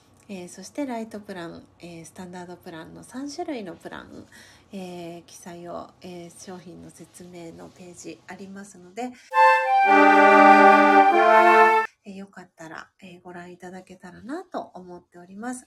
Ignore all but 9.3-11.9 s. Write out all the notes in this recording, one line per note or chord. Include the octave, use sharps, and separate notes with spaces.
C5 A5
G5
G#3 D4 G4
A3 F4
A4